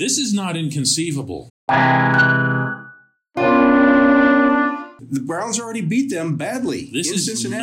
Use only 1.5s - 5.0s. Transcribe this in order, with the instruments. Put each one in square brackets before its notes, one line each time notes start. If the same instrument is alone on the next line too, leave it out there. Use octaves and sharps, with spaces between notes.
[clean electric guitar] C3 E3 G#3 [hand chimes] G5
[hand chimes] F#6
[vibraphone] B3 A#4 G5 [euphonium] C#4 [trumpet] D4 [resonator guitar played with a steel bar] F4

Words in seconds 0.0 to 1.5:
This is not inconceivable.